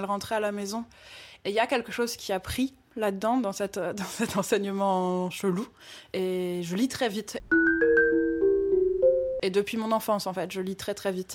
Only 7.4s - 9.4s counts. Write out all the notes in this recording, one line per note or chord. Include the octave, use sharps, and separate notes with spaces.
E4 F#6
G6
A#4 G#6
G6
E4
G4
F#4
C5